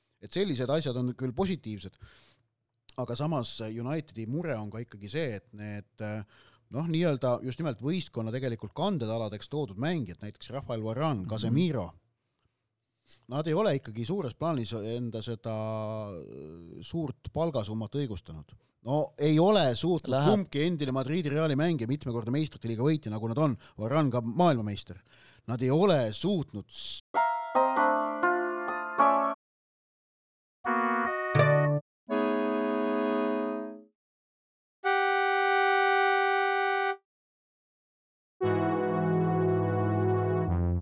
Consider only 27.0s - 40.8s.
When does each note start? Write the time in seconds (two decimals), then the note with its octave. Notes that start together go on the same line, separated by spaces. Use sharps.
27.14 E5 F5 A#5
27.55 C4 D#5 A#5
27.76 A3 D4 B5
28.23 F4
28.68 D#6
28.98 A3 C#4 D5 E5
30.65 A#3 B3 F#4
31.06 F#4 D#5
31.35 D3 D5
32.10 A3 B3 D#4 G#4 C#5
34.85 G4 F#5
38.40 G#2 E3 F#4
40.47 F2